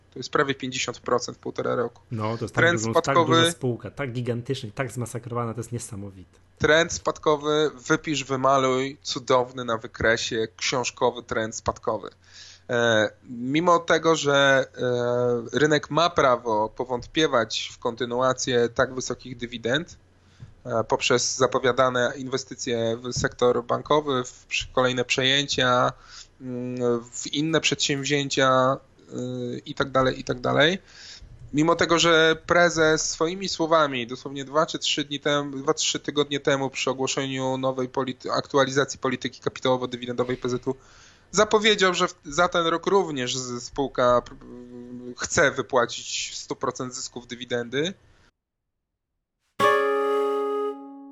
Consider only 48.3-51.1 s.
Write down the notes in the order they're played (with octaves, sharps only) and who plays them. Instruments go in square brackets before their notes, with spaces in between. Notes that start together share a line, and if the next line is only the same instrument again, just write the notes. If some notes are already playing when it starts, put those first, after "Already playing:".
[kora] C#4 D5 [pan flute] G#4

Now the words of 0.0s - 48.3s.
To jest prawie 50% w półtora roku. No, to jest tak, Trend dużo, tak spadkowy, tak duża spółka, tak gigantyczna, tak zmasakrowana, to jest niesamowite. Trend spadkowy, wypisz, wymaluj, cudowny na wykresie, książkowy trend spadkowy. E, mimo tego, że e, rynek ma prawo powątpiewać w kontynuację tak wysokich dywidend, e, poprzez zapowiadane inwestycje w sektor bankowy, w kolejne przejęcia, w inne przedsięwzięcia y, i tak dalej, i tak dalej. Mimo tego, że prezes swoimi słowami, dosłownie 2 czy 3 dni temu, 2-3 tygodnie temu przy ogłoszeniu nowej polity aktualizacji polityki kapitałowo-dywidendowej PZU zapowiedział, że za ten rok również spółka chce wypłacić 100% zysków dywidendy,